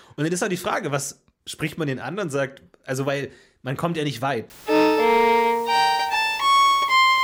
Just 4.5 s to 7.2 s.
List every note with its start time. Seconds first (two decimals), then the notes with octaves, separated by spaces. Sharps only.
4.67 D#4 A4
5.00 A#3
5.67 G5 A#5
6.11 A5
6.42 C#6
6.90 C6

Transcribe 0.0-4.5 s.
Und dann ist auch die Frage, was spricht man den an und sagt, also weil man kommt ja nicht weit.